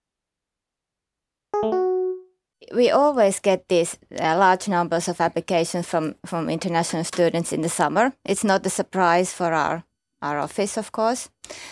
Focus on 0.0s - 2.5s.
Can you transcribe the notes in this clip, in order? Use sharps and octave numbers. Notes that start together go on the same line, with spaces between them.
G#4
A3
F#4